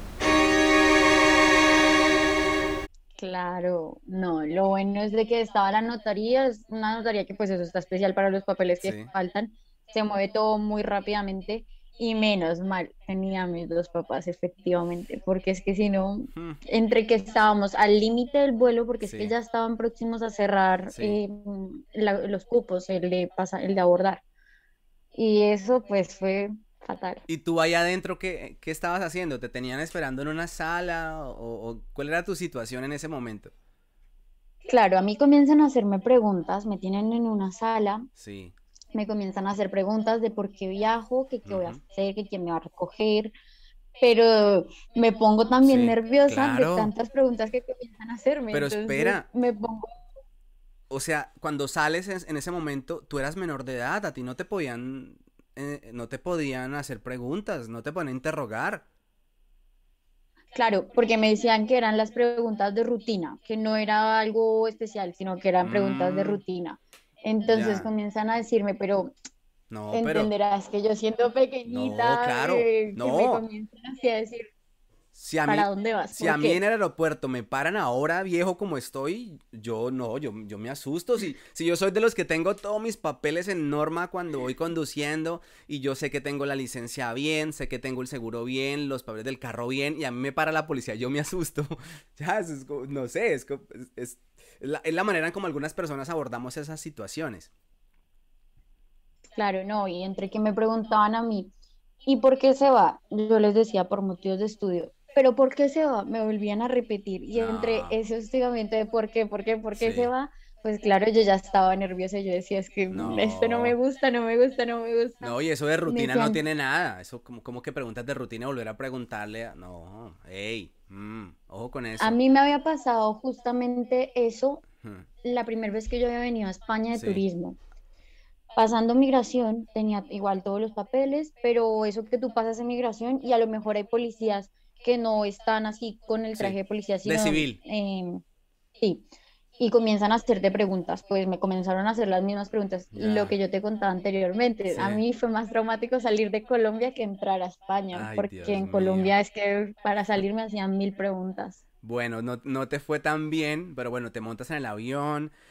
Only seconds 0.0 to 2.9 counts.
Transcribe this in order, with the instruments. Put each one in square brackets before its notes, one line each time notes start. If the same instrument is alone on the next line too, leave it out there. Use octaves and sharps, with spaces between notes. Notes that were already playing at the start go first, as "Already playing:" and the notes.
[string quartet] D#4 F#4 G4 C#5 A#5 C#6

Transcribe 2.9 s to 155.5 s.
Claro, no, lo bueno es de que estaba la notaría, es una notaría que pues eso está especial para los papeles que faltan, se mueve todo muy rápidamente y menos mal tenía mis dos papás efectivamente, porque es que si no, entre que estábamos al límite del vuelo, porque es que ya estaban próximos a cerrar eh, los cupos, el de, pasa, el de abordar. Y eso pues fue fatal. ¿Y tú allá adentro qué, qué estabas haciendo? ¿Te tenían esperando en una sala o, cuál era tu situación en ese momento? Claro, a mí comienzan a hacerme preguntas, me tienen en una sala. Sí. Me comienzan a hacer preguntas de por qué viajo, qué voy a hacer, que quién me va a recoger. Pero me pongo también nerviosa de tantas preguntas que comienzan a hacerme. Pero espera. Me pongo o sea, cuando sales en, ese momento, tú eras menor de edad, a ti no te podían eh, no te podían hacer preguntas, no te podían interrogar. Claro, porque me decían que eran las preguntas de rutina, que no era algo especial, sino que eran preguntas de mm. rutina. Entonces comienzan a decirme, pero entenderás que yo siendo pequeñita, no, claro, eh, no. me comienzan así a decir. Si a ¿Para dónde vas? Si a mí en el aeropuerto me paran ahora, viejo como estoy, yo no, yo, yo me asusto. Si, si yo soy de los que tengo todos mis papeles en norma cuando voy conduciendo y yo sé que tengo la licencia bien, sé que tengo el seguro bien, los papeles del carro bien y a mí me para la policía, yo me asusto. ya, es, no sé, es, es, la, es la manera en como algunas personas abordamos esas situaciones. Claro, no, y entre que me preguntaban a mí, ¿y por qué se va? Yo les decía por motivos de estudio pero ¿por qué se va? Me volvían a repetir. Y entre ese hostigamiento de ¿por qué? ¿Por qué? ¿Por qué se va? Pues claro, yo ya estaba nerviosa. Yo decía, es que esto no me gusta, no me gusta, no me gusta. No, y eso de rutina no tiene nada. Eso, como, como que preguntas de rutina, volver a preguntarle. No, hey, mm, ojo con eso. A mí me había pasado justamente eso la primera vez que yo había venido a España de turismo. Pasando migración, tenía igual todos los papeles, pero eso que tú pasas en migración y a lo mejor hay policías que no están así con el traje de policía, sino... De civil. Em, sí, y comienzan a hacerte preguntas, pues me comenzaron a hacer las mismas preguntas, lo que yo te contaba anteriormente, a mí fue más traumático salir de Colombia que entrar a España, porque en Colombia es que para salir me hacían mil preguntas. Bueno, no, no te fue tan bien, pero bueno, te montas en el avión.